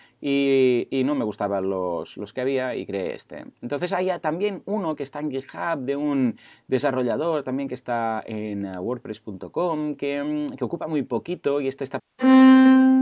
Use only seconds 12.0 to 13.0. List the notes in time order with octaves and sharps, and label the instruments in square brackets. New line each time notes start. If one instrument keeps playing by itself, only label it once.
[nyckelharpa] C4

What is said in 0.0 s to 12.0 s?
y, no me gustaban los, los, que había y creé este. Entonces hay también uno que está en GitHub de un desarrollador también que está en wordpress.com, que, mm, que, ocupa muy poquito y este está